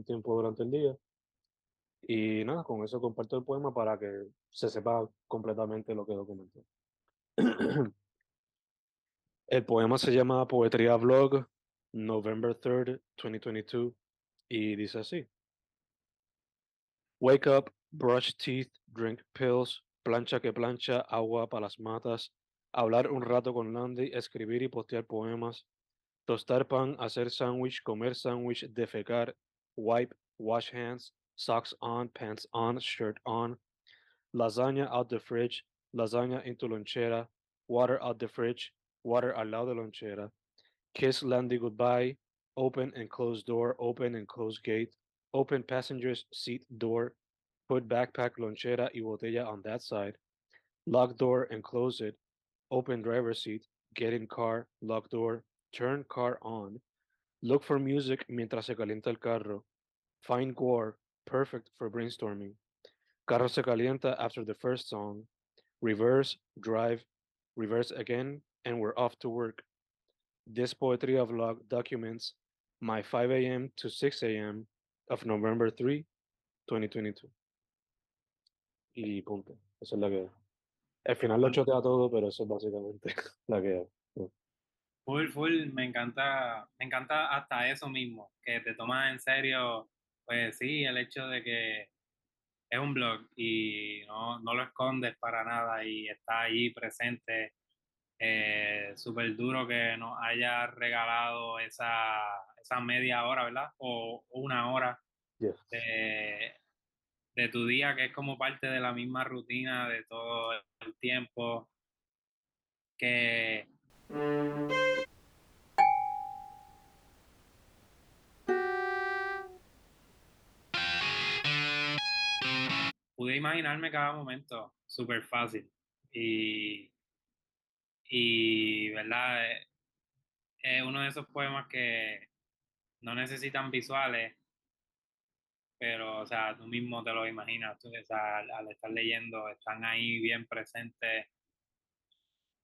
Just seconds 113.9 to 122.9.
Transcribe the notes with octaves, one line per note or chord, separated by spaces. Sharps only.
D3
C5
G5 G#5
F#4 G4
F4 G5
F#4 G#4
D3
G#5
C4 G4
C#4 E4